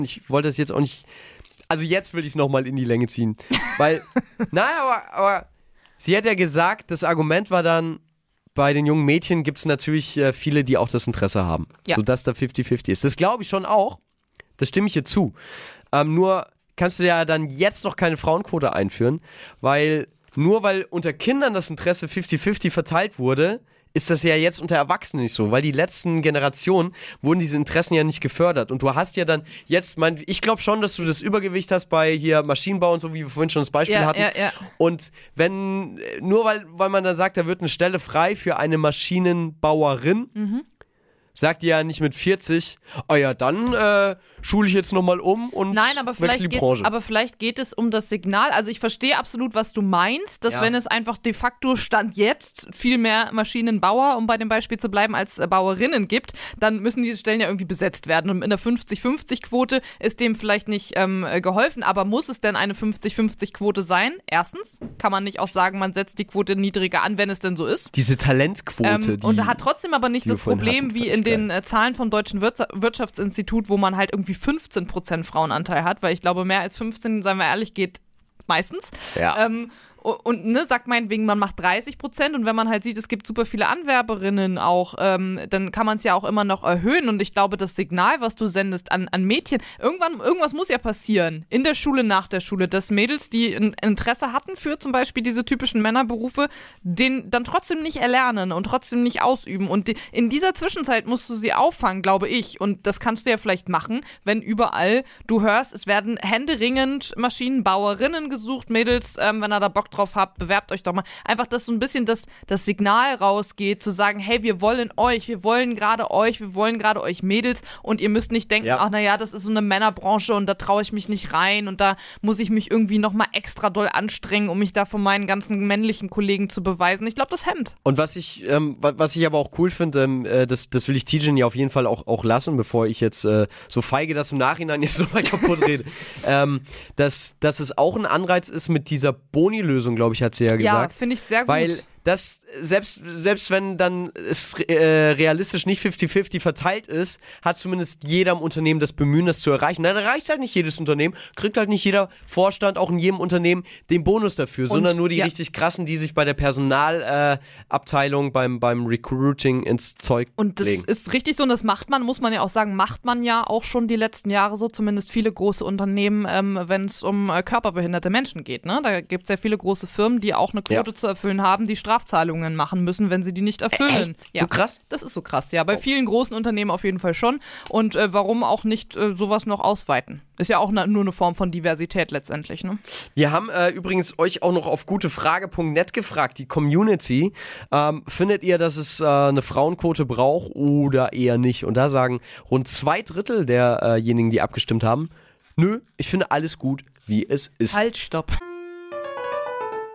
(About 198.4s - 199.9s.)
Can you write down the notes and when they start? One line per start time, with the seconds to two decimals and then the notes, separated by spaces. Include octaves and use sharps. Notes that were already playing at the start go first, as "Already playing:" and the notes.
Already playing: F4
198.92 D5
199.04 C#5
199.17 B4
199.24 C#5
199.32 D5
199.46 B4
199.61 A4
199.72 A4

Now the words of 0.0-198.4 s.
Ich wollte das jetzt auch nicht. Also jetzt will ich es nochmal in die Länge ziehen. Weil, naja, aber, aber sie hat ja gesagt, das Argument war dann, bei den jungen Mädchen gibt es natürlich äh, viele, die auch das Interesse haben. Ja. Sodass da 50-50 ist. Das glaube ich schon auch. Das stimme ich hier zu. Ähm, nur kannst du ja dann jetzt noch keine Frauenquote einführen, weil nur weil unter Kindern das Interesse 50-50 verteilt wurde, ist das ja jetzt unter Erwachsenen nicht so, weil die letzten Generationen wurden diese Interessen ja nicht gefördert. Und du hast ja dann jetzt, mein, ich glaube schon, dass du das Übergewicht hast bei hier Maschinenbau und so, wie wir vorhin schon das Beispiel ja, hatten. Ja, ja. Und wenn, nur weil, weil man dann sagt, da wird eine Stelle frei für eine Maschinenbauerin, mhm sagt ihr ja nicht mit 40, oh ja, dann äh, schule ich jetzt nochmal um und Nein, aber vielleicht, die Branche. aber vielleicht geht es um das Signal. Also ich verstehe absolut, was du meinst, dass ja. wenn es einfach de facto Stand jetzt viel mehr Maschinenbauer, um bei dem Beispiel zu bleiben, als äh, Bauerinnen gibt, dann müssen diese Stellen ja irgendwie besetzt werden. Und in der 50-50-Quote ist dem vielleicht nicht ähm, geholfen, aber muss es denn eine 50-50-Quote sein? Erstens, kann man nicht auch sagen, man setzt die Quote niedriger an, wenn es denn so ist. Diese Talentquote. Ähm, die, und hat trotzdem aber nicht das Problem hatten, wie in den äh, Zahlen vom Deutschen Wirtschaftsinstitut, wo man halt irgendwie 15 Prozent Frauenanteil hat, weil ich glaube, mehr als 15, seien wir ehrlich, geht meistens. Ja. Ähm, und ne, sagt meinetwegen, man macht 30 Prozent und wenn man halt sieht, es gibt super viele Anwerberinnen auch, ähm, dann kann man es ja auch immer noch erhöhen. Und ich glaube, das Signal, was du sendest an, an Mädchen, irgendwann, irgendwas muss ja passieren, in der Schule, nach der Schule, dass Mädels, die ein Interesse hatten für zum Beispiel diese typischen Männerberufe, den dann trotzdem nicht erlernen und trotzdem nicht ausüben. Und die, in dieser Zwischenzeit musst du sie auffangen, glaube ich. Und das kannst du ja vielleicht machen, wenn überall du hörst, es werden händeringend Maschinenbauerinnen gesucht, Mädels, ähm, wenn er da Bock drauf habt, bewerbt euch doch mal. Einfach, dass so ein bisschen das, das Signal rausgeht, zu sagen, hey, wir wollen euch, wir wollen gerade euch, wir wollen gerade euch Mädels und ihr müsst nicht denken, Ja. ach naja, das ist so eine Männerbranche und da traue ich mich nicht rein und da muss ich mich irgendwie nochmal extra doll anstrengen, um mich da von meinen ganzen männlichen Kollegen zu beweisen. Ich glaube, das hemmt. Und was ich, ähm, wa- was ich aber auch cool finde, ähm, äh, das, das will ich Tijen ja auf jeden Fall auch, auch lassen, bevor ich jetzt äh, so feige das im Nachhinein jetzt so mal kaputt rede, ähm, dass, dass es auch ein Anreiz ist mit dieser Boni-Lösung, glaube ich, hat sie ja Ja, gesagt. finde ich sehr gut. Weil das, selbst, selbst wenn dann es äh, realistisch nicht 50-50 verteilt ist, hat zumindest jeder im Unternehmen das Bemühen, das zu erreichen. Dann erreicht halt nicht jedes Unternehmen, kriegt halt nicht jeder Vorstand auch in jedem Unternehmen den Bonus dafür, sondern nur die ja. richtig krassen, die sich bei der Personalabteilung äh, beim, beim Recruiting ins Zeug Und das legen. ist richtig so und das macht man, muss man ja auch sagen, macht man ja auch schon die letzten Jahre so, zumindest viele große Unternehmen, ähm, wenn es um äh, körperbehinderte Menschen geht. Ne? Da gibt es ja viele große Firmen, die auch eine Quote Ja. zu erfüllen haben, die Strafzahlungen machen müssen, wenn sie die nicht erfüllen. Echt? Ja. So krass? Das ist so krass, ja. Bei vielen großen Unternehmen auf jeden Fall schon. Und äh, warum auch nicht äh, sowas noch ausweiten? Ist ja auch na, nur eine Form von Diversität letztendlich, ne? Wir haben äh, übrigens euch auch noch auf gutefrage.net gefragt, die Community. Ähm, findet ihr, dass es äh, eine Frauenquote braucht oder eher nicht? Und da sagen rund zwei Drittel derjenigen, die abgestimmt haben, nö, ich finde alles gut, wie es ist. Halt, stopp.